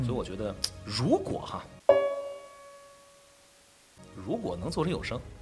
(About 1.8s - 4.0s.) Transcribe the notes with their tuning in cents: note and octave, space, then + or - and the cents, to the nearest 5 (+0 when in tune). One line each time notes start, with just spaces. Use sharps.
C#5 +25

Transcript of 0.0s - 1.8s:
所以我觉得如果哈，